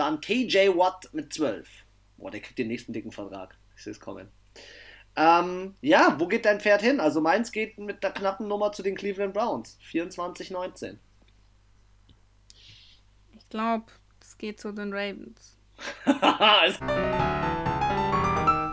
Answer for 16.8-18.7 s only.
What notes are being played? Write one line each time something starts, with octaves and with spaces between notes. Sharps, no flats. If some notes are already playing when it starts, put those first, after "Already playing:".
Already playing: C2
D5
F#3
D#5
A5
D2 G#5
E3 A5
C#2 A5
G#5
G3
A5
E1 C#6
D6
D#3 D6
E6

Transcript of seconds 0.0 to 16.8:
dann TJ Watt mit 12. Boah, der kriegt den nächsten dicken Vertrag. Ich sehe es kommen. Ähm, ja, wo geht dein Pferd hin? Also meins geht mit der knappen Nummer zu den Cleveland Browns. 24-19. Ich glaube, es geht zu den Ravens. es